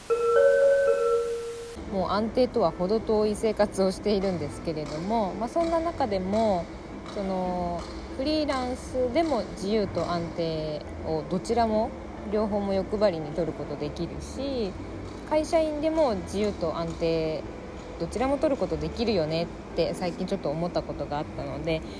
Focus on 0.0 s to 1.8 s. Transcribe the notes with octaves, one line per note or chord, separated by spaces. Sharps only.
A#4
C#5
C#5
A#4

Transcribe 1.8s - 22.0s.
もう安定とは程遠い生活をしているんですけれども、まあ、そんな中でもそのフリーランスでも自由と安定をどちらも両方も欲張りに取ることできるし会社員でも自由と安定どちらも取ることできるよねって最近ちょっと思ったことがあったので、